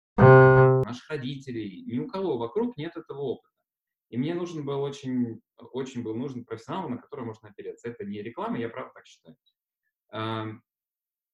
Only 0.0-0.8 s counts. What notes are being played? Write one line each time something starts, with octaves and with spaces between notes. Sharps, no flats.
C3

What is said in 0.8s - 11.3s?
наших родителей, ни у кого вокруг нет этого опыта. И мне нужен был очень, очень был нужен профессионал, на который можно опереться. Это не реклама, я правда так считаю.